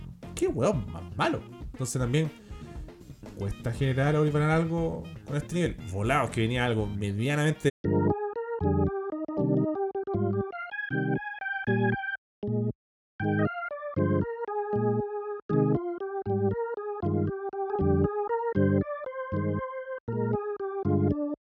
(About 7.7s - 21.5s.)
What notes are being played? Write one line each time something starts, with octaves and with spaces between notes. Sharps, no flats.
G2 D3 F3 G#3 A#4
G#4
A#4
F2 D3 G3 G#4
G4
D#4
D#4
C3 D#3 G3 D4
D#4
G4
G4
G4
G#2 G3 F4
G4
F5
G#5
C3 D#3 G3 G5
G#5
G5
A#2 G3 G#5
G5
A#2 G#3
G#2 D#3 G#3 G5
D#5
F5
D5
G2 D3 F3 G#3 C5
A#4
G#4
A#2 G#3
C3 D#3 G#3 G#4
F4
G4
G#2 G3 G4
A#4
G#4
G2 D#3 G#3 F4
G4
G4
G#4
F2 D3 G3 G4
G#4
A#4
G2 D3 G3 C5
D5
C5
G2 D#3 G#3
A#2 G#3 A#4
G#4
G4
G2 D3 G#3 F4
D4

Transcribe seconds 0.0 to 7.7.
Qué weón más malo. Entonces también cuesta generar o algo con este nivel. Volados que venía algo medianamente